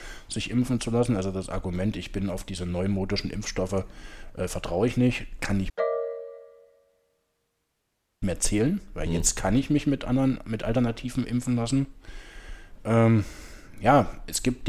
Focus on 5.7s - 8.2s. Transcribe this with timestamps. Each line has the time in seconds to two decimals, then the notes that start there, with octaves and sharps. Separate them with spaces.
5.78 A#4 C#5 D#5 E5 D6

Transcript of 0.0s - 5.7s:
sich impfen zu lassen. Also das Argument, ich bin auf diese neumodischen Impfstoffe, äh, vertraue ich nicht, kann nicht